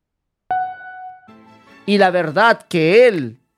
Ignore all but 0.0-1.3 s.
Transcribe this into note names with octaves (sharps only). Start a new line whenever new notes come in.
F#5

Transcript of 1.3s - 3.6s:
Y la verdad que Él